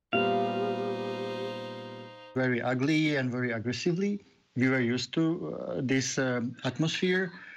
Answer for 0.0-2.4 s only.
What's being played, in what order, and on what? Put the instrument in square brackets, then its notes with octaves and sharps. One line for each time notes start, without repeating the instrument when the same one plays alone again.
[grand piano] A#2 G3 B3 [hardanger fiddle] D#4 C5 [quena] G4 [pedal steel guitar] F5